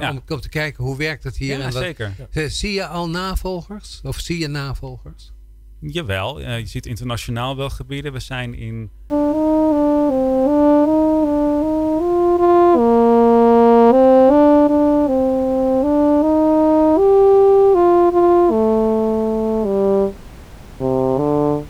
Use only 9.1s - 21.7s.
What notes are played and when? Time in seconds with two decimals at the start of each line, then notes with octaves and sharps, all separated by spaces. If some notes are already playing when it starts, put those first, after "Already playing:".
Already playing: D4
9.33 D#4
9.72 D4
10.10 C4
10.48 D4
10.86 D#4
11.25 D4
11.62 D#4
12.01 F4
12.39 F4
12.77 A#3
13.92 C4
14.31 D4
14.69 D4
15.08 C4
15.83 D4
16.22 D#4
16.98 G4
17.75 F4
18.13 F4
18.51 A3
19.65 G3
20.81 C3
21.18 D3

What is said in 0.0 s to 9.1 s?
Ja, om, te kijken hoe werkt het hier. Ja, en wat, zeker. Zie je al navolgers? Of zie je navolgers? Jawel, uh, je ziet internationaal wel gebieden. We zijn in...